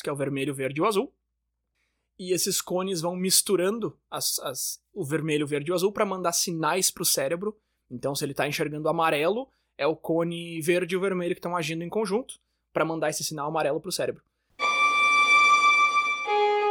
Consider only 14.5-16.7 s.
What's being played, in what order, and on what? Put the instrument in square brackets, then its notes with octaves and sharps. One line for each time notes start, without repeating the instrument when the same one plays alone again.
[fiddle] D6
G#4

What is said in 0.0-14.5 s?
que é o vermelho, o verde e o azul e esses cones vão misturando as, as, o vermelho, o verde e o azul para mandar sinais para o cérebro. Então, se ele está enxergando amarelo, é o cone verde e o vermelho que estão agindo em conjunto para mandar esse sinal amarelo para o cérebro.